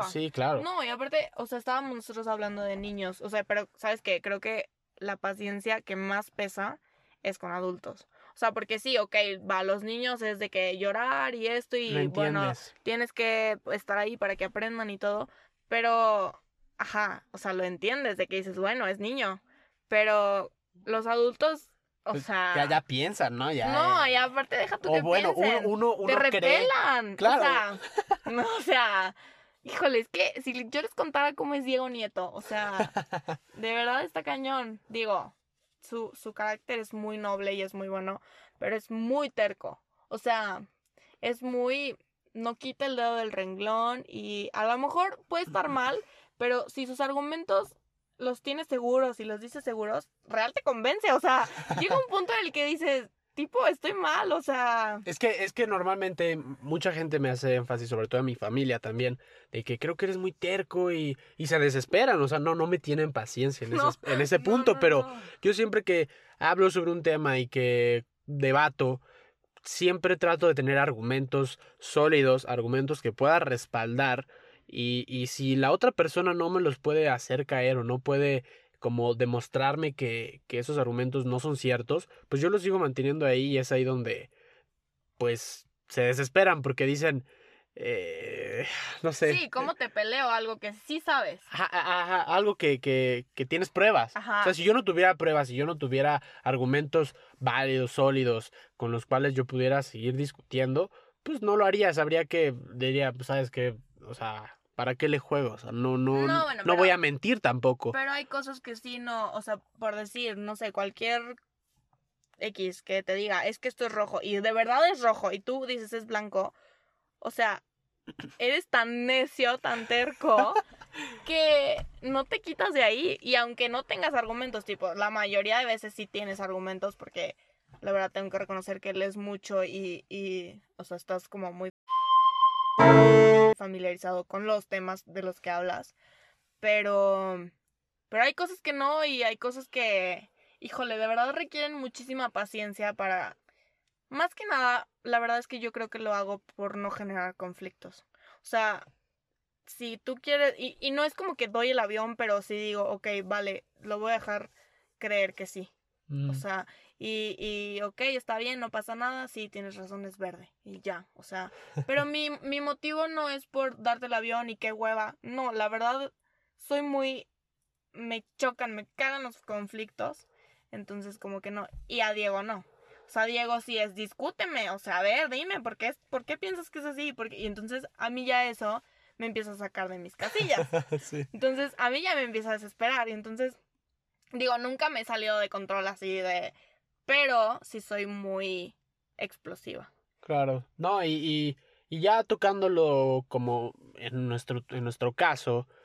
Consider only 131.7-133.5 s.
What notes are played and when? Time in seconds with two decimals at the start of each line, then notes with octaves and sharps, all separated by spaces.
131.88 C6
132.79 C#3 A3 E4 A4 A#4